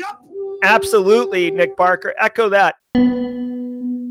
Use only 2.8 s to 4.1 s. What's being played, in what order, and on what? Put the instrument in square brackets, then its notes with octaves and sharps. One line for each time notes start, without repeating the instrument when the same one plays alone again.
[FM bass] B3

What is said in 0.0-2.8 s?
Yep. Absolutely, Nick Barker. Echo that.